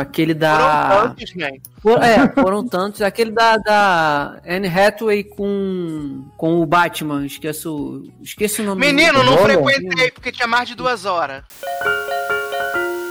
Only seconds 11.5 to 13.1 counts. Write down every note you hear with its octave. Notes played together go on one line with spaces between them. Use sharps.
C#5 F5
F#6
G#4 F6
C#5 F5
G#4 F6
C#5 F5
F#6
F4 F6